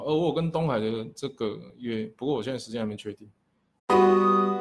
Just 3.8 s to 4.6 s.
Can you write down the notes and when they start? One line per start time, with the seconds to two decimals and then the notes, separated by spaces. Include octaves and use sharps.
3.90 G3 B3 F#4 B5 D#6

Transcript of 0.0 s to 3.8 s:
哦，我跟东海的这个约，不过我现在时间还没确定。